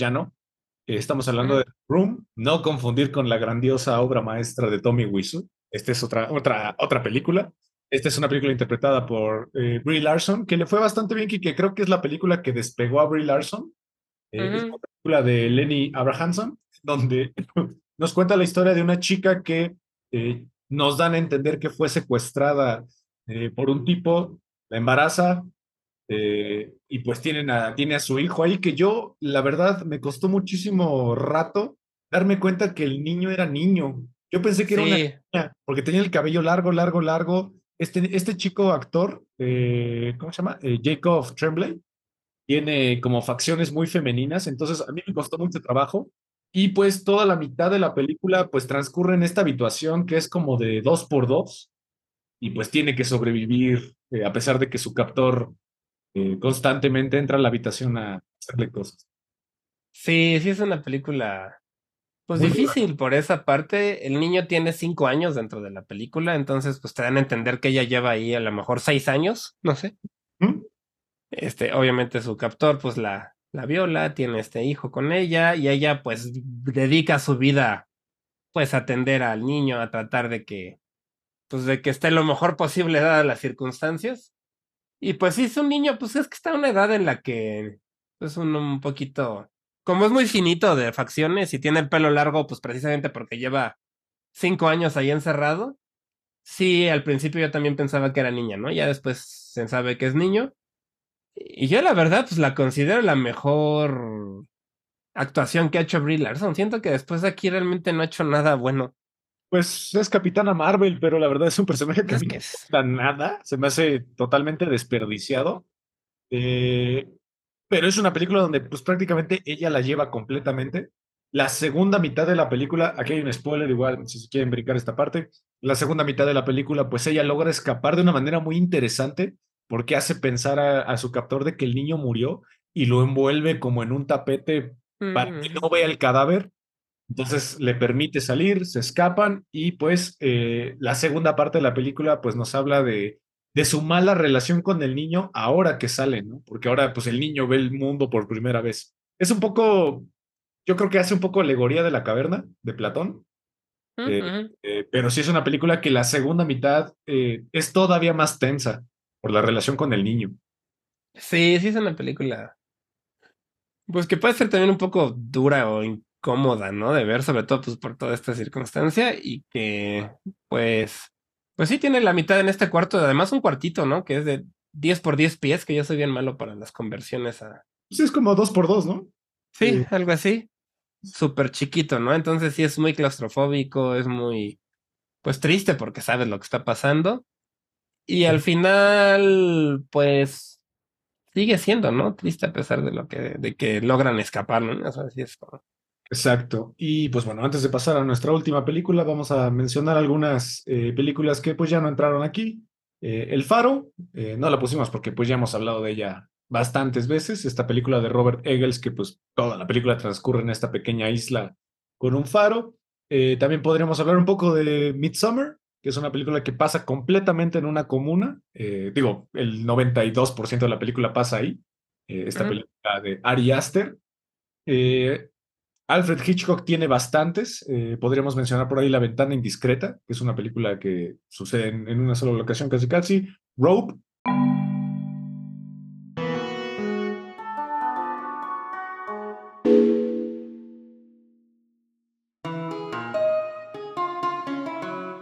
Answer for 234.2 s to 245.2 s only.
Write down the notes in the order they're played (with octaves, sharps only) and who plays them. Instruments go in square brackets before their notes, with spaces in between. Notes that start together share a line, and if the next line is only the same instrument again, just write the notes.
[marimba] D3 G3 B3
[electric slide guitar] E3 [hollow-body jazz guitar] A#3 B3
[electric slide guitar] F#4
[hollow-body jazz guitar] G#3
[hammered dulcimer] A4
D4
B3
F3
F#4
C#6
F#4
G#3
[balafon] A#3 D4 E4 G#4 B4
[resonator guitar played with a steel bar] E3
G#4
A#2
D#5
G#4
F4
F4
C#4
E4
F#3